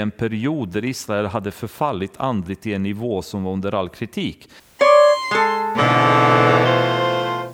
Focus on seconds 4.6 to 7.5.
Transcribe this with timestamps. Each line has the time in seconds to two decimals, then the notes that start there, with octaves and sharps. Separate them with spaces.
4.81 C#5 D5 C6
5.31 G#3 A4
5.76 F2 G#2 B2 D3 E3
6.64 A3 F4 C5